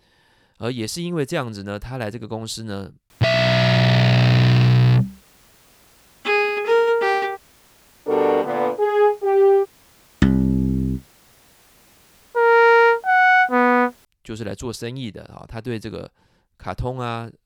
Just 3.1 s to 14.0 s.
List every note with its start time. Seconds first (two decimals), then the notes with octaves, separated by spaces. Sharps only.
3.21 B1 E5
6.25 G#4
6.66 A#4
7.01 G4
8.07 B2 G3 D4 F#4 A4 A#4
8.44 A#2 D3 B3
8.79 G#4
9.23 G4
10.22 C2
12.36 A#4
13.06 F#5
13.51 B3